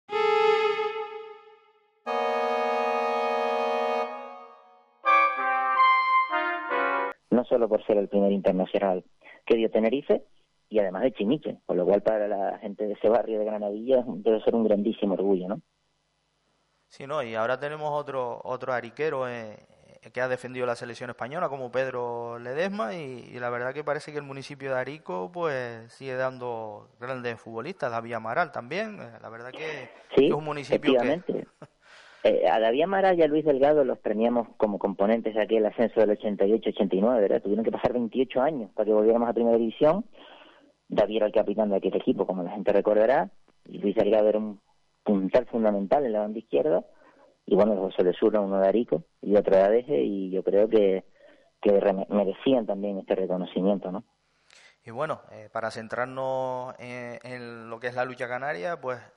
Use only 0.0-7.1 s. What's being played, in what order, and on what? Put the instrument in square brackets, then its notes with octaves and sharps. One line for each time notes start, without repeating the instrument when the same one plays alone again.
[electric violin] G#4 A4
[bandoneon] A#3 B3 C#5 D#5 G#5
[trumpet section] E4 C5 C#5 G5 C#6 D6
C4 G4
C6
D#4 F4
G3 C#4 F4 F#4 B4